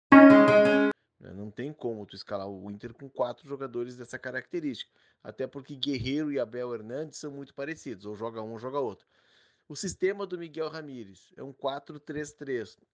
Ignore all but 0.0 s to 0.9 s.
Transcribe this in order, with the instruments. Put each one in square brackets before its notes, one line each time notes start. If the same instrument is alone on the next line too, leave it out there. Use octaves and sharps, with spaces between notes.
[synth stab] C#4 [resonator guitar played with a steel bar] D#4
[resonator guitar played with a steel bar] G#3
G#3
C#4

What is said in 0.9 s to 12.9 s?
Né? Não tem como tu escalar o Inter com quatro jogadores dessa característica. Até porque Guerreiro e Abel Hernandes são muito parecidos, ou joga um ou joga outro. O sistema do Miguel Ramírez é um 4-3-3,